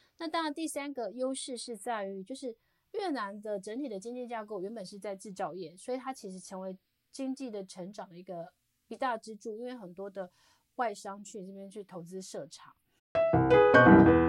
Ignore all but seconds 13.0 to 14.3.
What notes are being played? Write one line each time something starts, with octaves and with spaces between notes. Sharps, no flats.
E5
C2
G#4 B4
B2 C4 D#5 C#6 F#6 G6
C2 F#2 B2 E3 G3
E2 B4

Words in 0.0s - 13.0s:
那当然，第三个优势是在于就是。越南的整体的经济架构原本是在制造业，所以它其实成为经济的成长的一个一大支柱。因为很多的外商去这边去投资设厂。